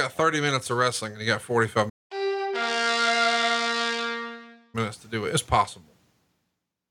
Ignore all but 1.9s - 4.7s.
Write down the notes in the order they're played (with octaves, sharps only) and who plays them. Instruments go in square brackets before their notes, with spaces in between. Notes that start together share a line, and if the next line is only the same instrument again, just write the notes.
[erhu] G4
[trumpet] A#3 [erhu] F5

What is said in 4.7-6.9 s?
minutes to do it. It's possible.